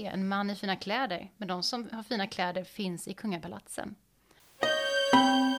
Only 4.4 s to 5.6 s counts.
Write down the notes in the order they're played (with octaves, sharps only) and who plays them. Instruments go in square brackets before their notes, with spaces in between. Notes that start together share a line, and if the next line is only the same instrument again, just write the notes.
[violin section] C#5 G6 [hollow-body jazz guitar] D#5
[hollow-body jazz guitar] C4 B5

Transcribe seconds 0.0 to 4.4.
En man i fina kläder. Men de som har fina kläder finns i kungapalatsen.